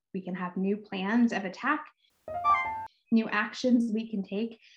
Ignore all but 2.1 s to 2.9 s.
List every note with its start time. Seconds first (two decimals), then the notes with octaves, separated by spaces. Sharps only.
2.28 D#5
2.34 F5
2.44 A5 D6
2.50 G5 C6
2.65 A5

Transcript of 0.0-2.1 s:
We can have new plans of attack,